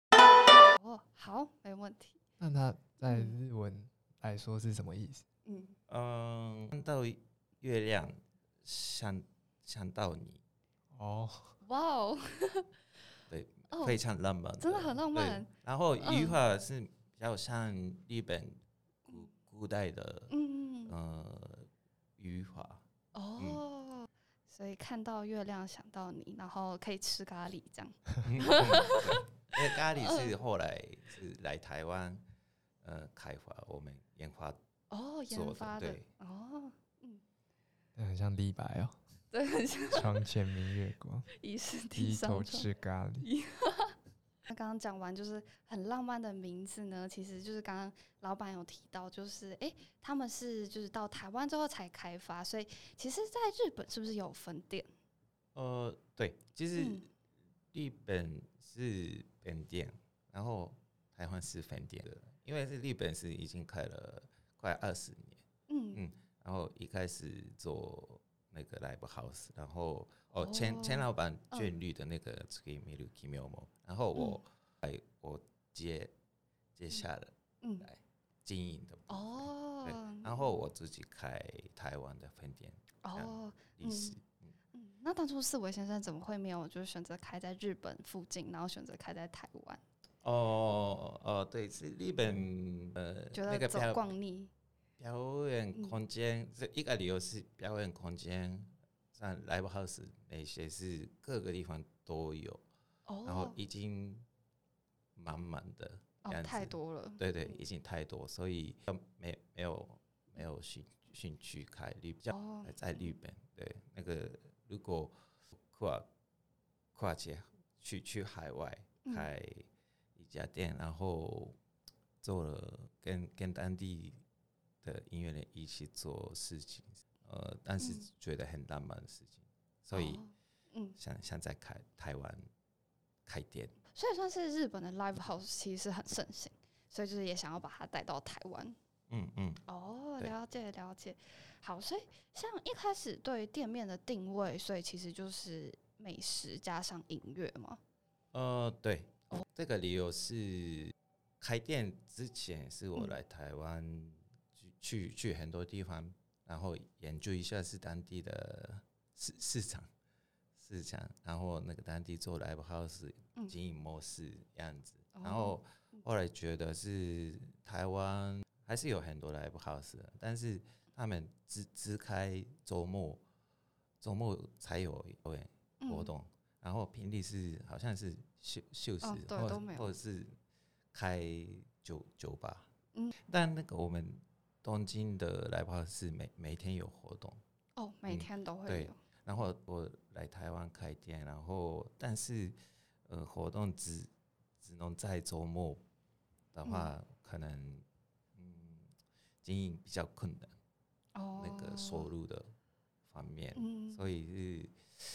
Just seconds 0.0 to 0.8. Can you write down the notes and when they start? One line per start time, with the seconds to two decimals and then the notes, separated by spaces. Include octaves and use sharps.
0.12 A4
0.18 B4
0.47 D5